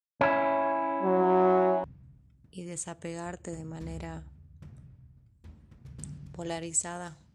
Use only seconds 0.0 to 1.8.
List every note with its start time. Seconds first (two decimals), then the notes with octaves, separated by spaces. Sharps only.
0.21 C#4 E4
1.02 F#3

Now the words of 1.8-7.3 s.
y desapegarte de manera polarizada